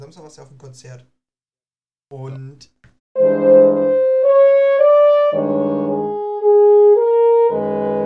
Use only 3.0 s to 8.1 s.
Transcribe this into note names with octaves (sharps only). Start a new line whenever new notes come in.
G2 E3 G#3 C5
C5
C#5
D5
G2 D#3 G#3 C#5
G#4
G#4
A#4
F#2 D#3 G#3 B4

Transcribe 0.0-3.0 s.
Samstag warst du auf dem Konzert. Und ja.